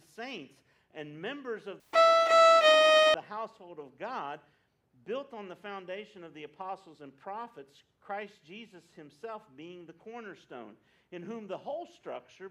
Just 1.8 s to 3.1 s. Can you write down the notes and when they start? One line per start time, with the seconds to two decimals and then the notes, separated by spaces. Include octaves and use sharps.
1.94 E5
2.28 E5
2.63 D#5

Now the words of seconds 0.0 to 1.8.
the saints and members of